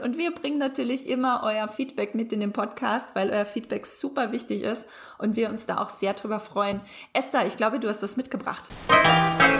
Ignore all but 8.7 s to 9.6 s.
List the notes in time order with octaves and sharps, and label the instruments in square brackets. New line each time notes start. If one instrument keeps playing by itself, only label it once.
[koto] D#4 E4 [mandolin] C5 D#5
[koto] E3 [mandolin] G4 F5
[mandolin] A3 E6 G6 [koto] C#4 C5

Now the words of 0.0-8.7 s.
Und wir bringen natürlich immer euer Feedback mit in den Podcast, weil euer Feedback super wichtig ist und wir uns da auch sehr drüber freuen. Esther, ich glaube, du hast was mitgebracht.